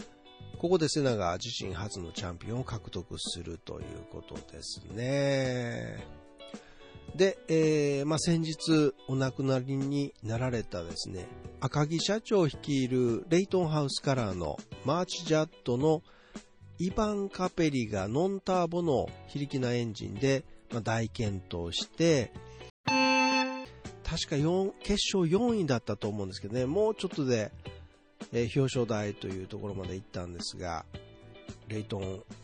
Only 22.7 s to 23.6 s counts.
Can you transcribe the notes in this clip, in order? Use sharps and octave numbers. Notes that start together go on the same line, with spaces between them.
C4 A5